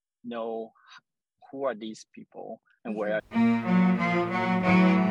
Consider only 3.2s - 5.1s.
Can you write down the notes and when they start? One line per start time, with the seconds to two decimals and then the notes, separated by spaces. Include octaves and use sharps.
3.32 A#2 A#3
3.64 F#3
3.96 F3
4.29 F#3
4.61 A2 E3 F#3